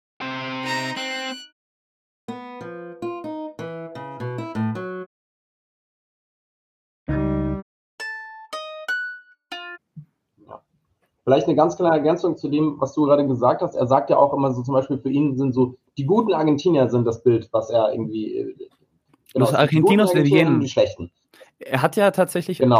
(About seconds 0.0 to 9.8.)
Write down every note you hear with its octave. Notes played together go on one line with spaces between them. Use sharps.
C3 C5
D#4 A#5
C4 F#6
B3
F3
F4
D#4
E3
C#3
B2
E4
A2
F#3
C#2 G3 D#4
A5
D#5
F#6
F4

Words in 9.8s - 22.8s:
Vielleicht eine ganz kleine Ergänzung zu dem, was du gerade gesagt hast. Er sagt ja auch immer so, zum Beispiel für ihn sind so, die guten Argentinier sind das Bild, was er irgendwie. Äh, genau, Los Argentinos de bien. Die schlechten. Er hat ja tatsächlich genau.